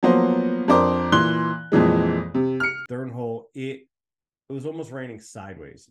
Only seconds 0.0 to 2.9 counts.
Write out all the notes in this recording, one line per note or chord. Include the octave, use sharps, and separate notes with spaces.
F3 F#3 A#3 B3 C5
F2 D4 A#4 C5 D6
A#2 E3 C6 F#6 G7
F2 A#2 E3 G#3
C3
F6 C#7